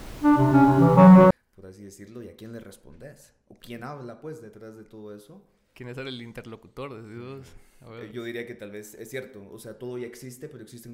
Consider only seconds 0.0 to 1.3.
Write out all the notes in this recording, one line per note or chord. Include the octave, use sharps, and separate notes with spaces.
D4
C3
C#4
C3
E3
F#3
F#4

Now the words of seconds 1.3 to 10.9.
por así decirlo, y a quién le respondes? ¿O quién habla, pues, detrás de todo eso? ¿Quién es el interlocutor? Decís Eh. Yo diría que tal vez es cierto, o sea, todo ya existe, pero existe en